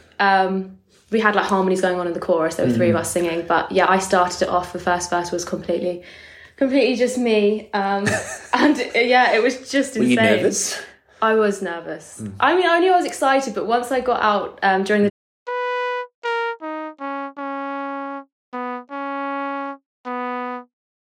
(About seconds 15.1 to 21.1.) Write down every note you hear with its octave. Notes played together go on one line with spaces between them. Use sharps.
B4
A#4
D#4
C#4
C#4
B3
C#4
B3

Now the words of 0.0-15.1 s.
um we had like harmonies going on in the chorus, there were three of us singing, but yeah, I started it off, the first verse was completely completely just me. Um and yeah, it was just Were insane. you nervous? I was nervous. I mean, I knew I was excited, but once I got out um, during the